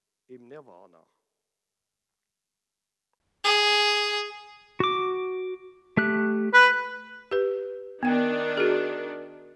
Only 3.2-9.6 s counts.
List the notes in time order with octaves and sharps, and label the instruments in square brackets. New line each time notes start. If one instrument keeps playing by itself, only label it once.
[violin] G#4
[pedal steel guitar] F#4 D6
A3 G4 F#6
[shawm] B4
[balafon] G4 B4
[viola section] D#3 D4 [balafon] B3 G5
[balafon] F#4 G#4